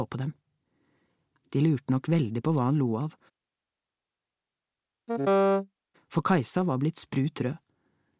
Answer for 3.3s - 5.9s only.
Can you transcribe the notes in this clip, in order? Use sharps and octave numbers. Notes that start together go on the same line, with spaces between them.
A#3
C#3
G3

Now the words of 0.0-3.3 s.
på dem. De lurte nok veldig på hva han lo av,